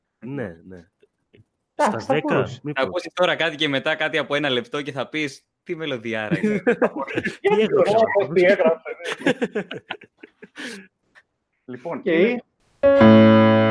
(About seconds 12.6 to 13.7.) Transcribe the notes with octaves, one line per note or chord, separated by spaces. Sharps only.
C#4
A2